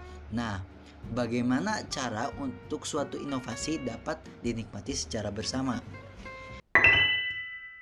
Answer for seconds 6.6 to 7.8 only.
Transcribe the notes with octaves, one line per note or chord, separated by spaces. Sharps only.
B6
E7
F#7